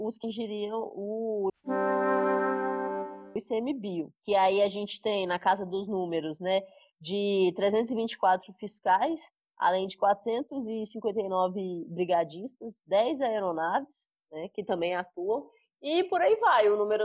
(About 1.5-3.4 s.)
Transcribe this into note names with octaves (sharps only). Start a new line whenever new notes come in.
G3 C4 D4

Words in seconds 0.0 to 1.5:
os que atingiriam o